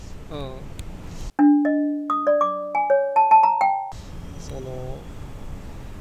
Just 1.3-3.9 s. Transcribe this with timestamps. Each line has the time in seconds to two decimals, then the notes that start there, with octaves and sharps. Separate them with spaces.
1.39 D4
1.65 D#5
2.10 D#6
2.27 D5
2.41 D6
2.75 G#5
2.90 C#5
3.16 A5
3.31 A5
3.43 A#5
3.61 G5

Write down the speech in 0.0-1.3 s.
うん。